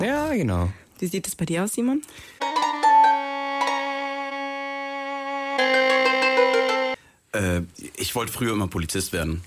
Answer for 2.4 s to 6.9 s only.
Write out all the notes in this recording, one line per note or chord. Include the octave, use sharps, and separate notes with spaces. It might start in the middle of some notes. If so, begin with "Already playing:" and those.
C#4 A#5
D#4
D4 B5
A#5
D4
A5
C#4
G5
B5
A#5
C#4
C4 G#5
G5
C#5
C5
C5
B4
A#4
A4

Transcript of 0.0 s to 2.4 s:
Ja, genau. Wie sieht es bei dir aus, Simon?